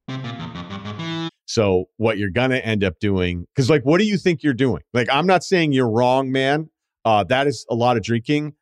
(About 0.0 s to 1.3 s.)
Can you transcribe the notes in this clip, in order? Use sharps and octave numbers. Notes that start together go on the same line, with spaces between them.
C3
A#2
E2
F2
G2
G#2
E3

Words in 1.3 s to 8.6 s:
So, what you're going to end up doing, because, like, what do you think you're doing? Like, I'm not saying you're wrong, man. Uh, that is a lot of drinking.